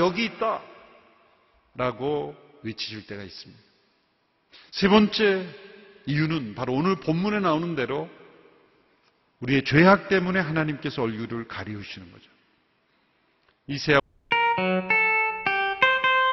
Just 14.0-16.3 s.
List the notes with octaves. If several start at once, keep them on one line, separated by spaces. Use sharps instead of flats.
A#4
F#3
A4
G4
C5
C5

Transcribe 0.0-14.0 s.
여기 있다 라고 외치실 때가 있습니다. 세 번째 이유는 바로 오늘 본문에 나오는 대로 우리의 죄악 때문에 하나님께서 얼굴을 가리우시는 거죠. 이사야